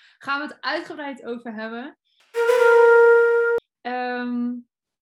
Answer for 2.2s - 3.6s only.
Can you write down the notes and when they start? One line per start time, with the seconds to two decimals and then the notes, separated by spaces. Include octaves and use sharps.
2.35 A#4
2.47 B4
2.59 A#4